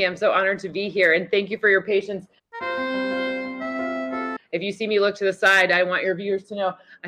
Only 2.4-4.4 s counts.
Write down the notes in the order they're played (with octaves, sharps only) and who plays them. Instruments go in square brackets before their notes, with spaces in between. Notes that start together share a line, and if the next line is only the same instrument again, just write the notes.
[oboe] A#4
[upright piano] F4 [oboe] C5
[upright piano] C4
G3
F4
F4
C4
[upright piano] C4 [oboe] E5
[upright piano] F4
C4
[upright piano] F4 [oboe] A4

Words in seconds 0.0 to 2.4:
I'm so honored to be here, and thank you for your patience.